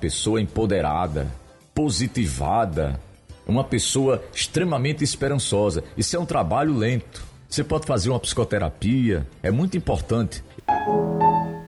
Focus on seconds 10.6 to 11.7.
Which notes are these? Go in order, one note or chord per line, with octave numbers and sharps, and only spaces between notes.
G#5
E2 C#3 G#3
A5